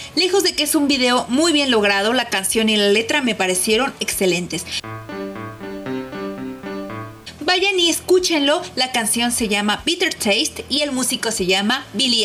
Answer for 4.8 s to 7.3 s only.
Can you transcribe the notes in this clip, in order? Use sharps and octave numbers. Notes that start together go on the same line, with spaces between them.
A2
G3 D4
A2
G3 D4
C3
G3 D4
C3
G3 D4
A2